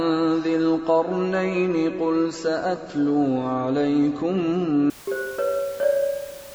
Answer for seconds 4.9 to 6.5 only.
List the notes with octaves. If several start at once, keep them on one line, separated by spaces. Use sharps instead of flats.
G4 C5
B4 C#5
C#5 D5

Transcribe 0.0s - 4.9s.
ذی القرنین قل سأتلو علیکم